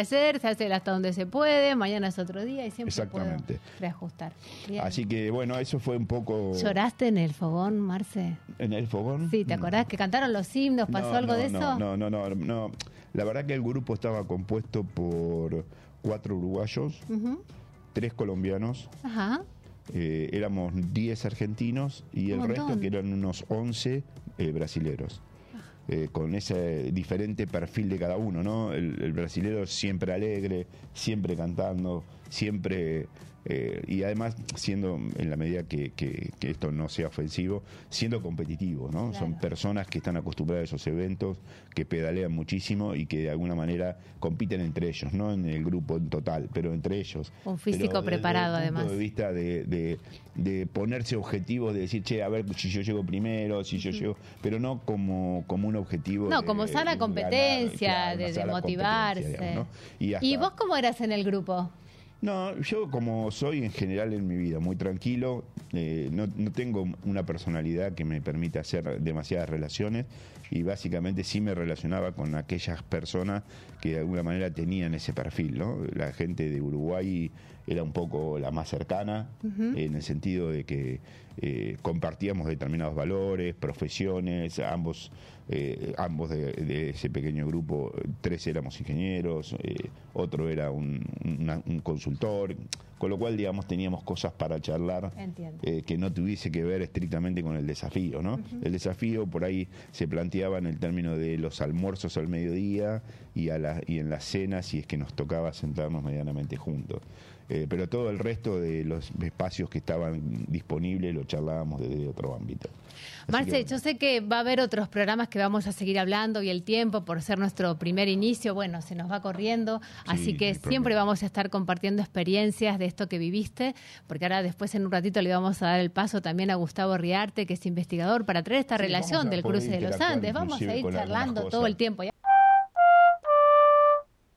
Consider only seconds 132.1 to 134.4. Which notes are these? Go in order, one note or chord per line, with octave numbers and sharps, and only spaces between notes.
G5
F5
D5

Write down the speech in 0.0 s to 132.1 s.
ayer, se hace hasta donde se puede, mañana es otro día y siempre Exactamente. puedo reajustar. Bien. Así que bueno, eso fue un poco... ¿Lloraste en el fogón, Marce? ¿En el fogón? Sí, ¿te acordás que cantaron los himnos? ¿Pasó No, algo de eso? No, no, no, no. La verdad que el grupo estaba compuesto por cuatro uruguayos, Ujú. Tres colombianos, Ajá. eh, éramos 10 argentinos y el resto que eran unos 11 eh, brasileros. Eh, con ese diferente perfil de cada uno, ¿no? El, el brasilero siempre alegre, siempre cantando, siempre eh, y además siendo, en la medida que, que- que esto no sea ofensivo, siendo competitivo, ¿no? Claro. Son personas que están acostumbradas a esos eventos, que pedalean muchísimo y que de alguna manera compiten entre ellos, no en el grupo en total, pero entre ellos. Un físico Pero desde preparado, el punto además. de vista de, de- de ponerse objetivos, de decir, che, a ver si yo llego primero, si yo llego, pero no como, como un objetivo. No, de- como sana competencia, ganar, claro, de, motivarse. competencia, digamos, ¿no? Y, hasta- ¿Y vos cómo eras en el grupo? No, yo como soy en general en mi vida, muy tranquilo, eh, no, no tengo una personalidad que me permita hacer demasiadas relaciones y básicamente sí me relacionaba con aquellas personas que de alguna manera tenían ese perfil, ¿no? La gente de Uruguay era un poco la más cercana, en el sentido de que eh, compartíamos determinados valores, profesiones, ambos, eh, ambos de, de ese pequeño grupo, tres éramos ingenieros, eh, otro era un, una- un consultor con lo cual, digamos, teníamos cosas para charlar eh, que no tuviese que ver estrictamente con el desafío, ¿no? El desafío por ahí se planteaba en el término de los almuerzos al mediodía y, a la, y en las cenas si es que nos tocaba sentarnos medianamente juntos. Eh, pero todo el resto de los espacios que estaban disponibles lo charlábamos desde otro ámbito. Marce, que, yo sé que va a haber otros programas que vamos a seguir hablando y el tiempo, por ser nuestro primer inicio, bueno, se nos va corriendo, así que siempre vamos a estar compartiendo experiencias de esto que viviste, porque ahora después en un ratito le vamos a dar el paso también a Gustavo Riarte, que es investigador, para traer esta Sí, relación del cruce de los Andes. Vamos a ir charlando todo el tiempo y